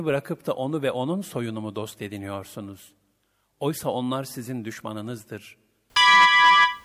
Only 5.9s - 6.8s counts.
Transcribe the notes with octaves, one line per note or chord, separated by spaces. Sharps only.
B5 D6 G#6